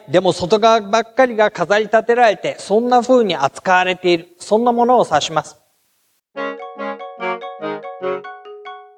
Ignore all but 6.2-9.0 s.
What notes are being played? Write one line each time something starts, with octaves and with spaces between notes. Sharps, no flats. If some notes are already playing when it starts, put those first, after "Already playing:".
G#3 C#4 A#4
C#5 F#5 C#6
G#3 C#4 A#4
C#5 F#5 C#6
F#3 A#3 A#4
C#5 F#5 C#6
D#3 G#3 A#4
C#5 F#5 C#6
C#3 F#3 G#4
F#5 C#6 F#6
G#4
F#5 C#6 F#6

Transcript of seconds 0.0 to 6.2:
でも外側ばっかりが飾り立てられて、そんな風に扱われている。そんなものを指します。